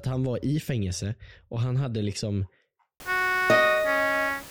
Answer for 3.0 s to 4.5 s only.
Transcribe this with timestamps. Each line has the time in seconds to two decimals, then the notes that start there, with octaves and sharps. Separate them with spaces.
3.08 F#4
3.50 D#5
3.86 C#4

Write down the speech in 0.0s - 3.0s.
han var i fängelse och han hade liksom,